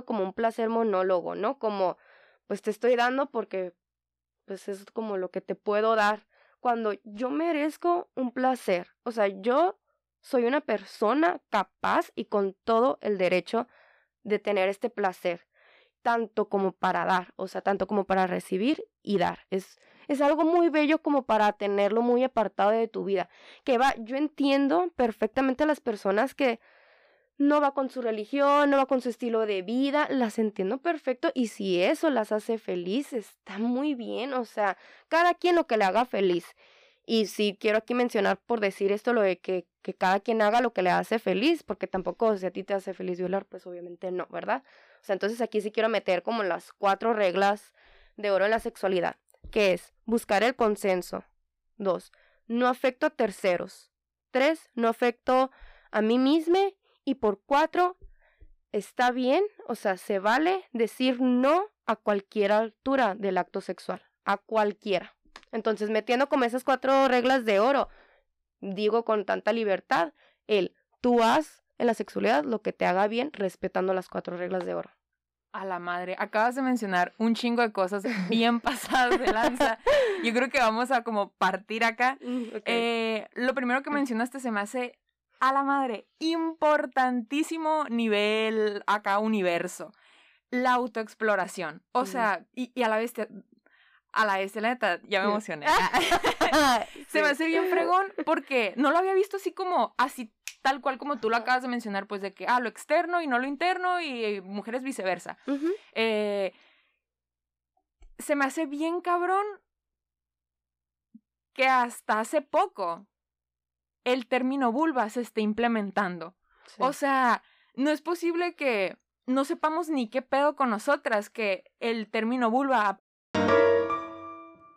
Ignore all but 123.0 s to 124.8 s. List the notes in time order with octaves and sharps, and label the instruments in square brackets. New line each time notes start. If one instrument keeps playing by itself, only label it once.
[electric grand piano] G2 [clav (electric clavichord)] A#3 D#4 A#5
[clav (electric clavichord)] E4 [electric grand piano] A#4 C#5 D6
[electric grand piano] D6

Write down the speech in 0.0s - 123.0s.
como un placer monólogo, ¿no? Como, pues te estoy dando porque, pues es como lo que te puedo dar. Cuando yo merezco un placer, o sea, yo soy una persona capaz y con todo el derecho de tener este placer, tanto como para dar, o sea, tanto como para recibir y dar. Es, es algo muy bello como para tenerlo muy apartado de tu vida. Que va, yo entiendo perfectamente a las personas que no va con su religión, no va con su estilo de vida, las entiendo perfecto y si eso las hace feliz, está muy bien, o sea, cada quien lo que le haga feliz. Y sí quiero aquí mencionar por decir esto lo de que, que cada quien haga lo que le hace feliz, porque tampoco si a ti te hace feliz violar, pues obviamente no, ¿verdad? O sea, entonces aquí sí quiero meter como las cuatro reglas de oro en la sexualidad, que es buscar el consenso. Dos, no afecto a terceros. Tres, no afecto a mí misma y por cuatro, está bien, o sea, se vale decir no a cualquier altura del acto sexual, a cualquiera. Entonces, metiendo como esas cuatro reglas de oro, digo con tanta libertad, el tú haz en la sexualidad lo que te haga bien respetando las cuatro reglas de oro. A la madre, acabas de mencionar un chingo de cosas bien pasadas de lanza. Yo creo que vamos a como partir acá. Mm, Eh, lo primero que mencionaste se me hace a la madre, importantísimo nivel acá universo. La autoexploración. O sea, y, y a la vez, te- a la vez, la neta, ya me emocioné. Se me hace bien fregón porque no lo había visto así como, así tal cual como tú lo acabas de mencionar, pues de que, ah, lo externo y no lo interno y mujeres viceversa. Eh, se me hace bien cabrón que hasta hace poco el término vulva se esté implementando. Sí. O sea, no es posible que no sepamos ni qué pedo con nosotras, que el término vulva